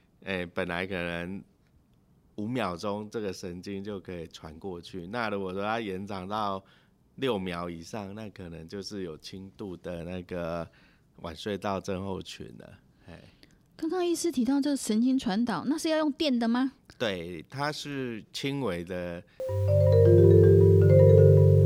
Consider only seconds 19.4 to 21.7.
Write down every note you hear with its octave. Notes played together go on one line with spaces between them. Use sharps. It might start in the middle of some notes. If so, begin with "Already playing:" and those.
Already playing: C5
G2
D3 D5
C5
G2
A#4
E3 F4
G4
G2
A4
E3 G4
G2
D3
C5
G2 A#4
A4
D3 G4
G2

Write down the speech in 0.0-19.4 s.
哎、本来可能五秒钟这个神经就可以传过去，那如果说它延长到六秒以上，那可能就是有轻度的那个晚睡到症候群了。哎，刚刚医师提到这个神经传导，那是要用电的吗？对，它是轻微的，